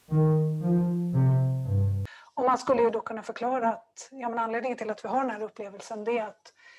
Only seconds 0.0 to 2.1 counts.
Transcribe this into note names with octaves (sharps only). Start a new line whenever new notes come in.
D#3
F3
C3
G2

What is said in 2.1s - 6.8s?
och man skulle ju då kunna förklara att ja, men anledningen till att vi har den här upplevelsen det är att